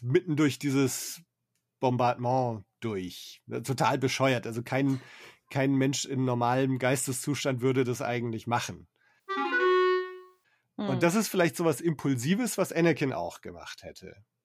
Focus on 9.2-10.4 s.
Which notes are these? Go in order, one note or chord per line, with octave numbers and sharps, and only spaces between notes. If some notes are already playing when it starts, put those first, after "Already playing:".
G4
C#4
F4
B4
F#4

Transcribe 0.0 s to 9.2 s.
mitten durch dieses Bombardement durch. Total bescheuert. Also kein, kein Mensch in normalem Geisteszustand würde das eigentlich machen.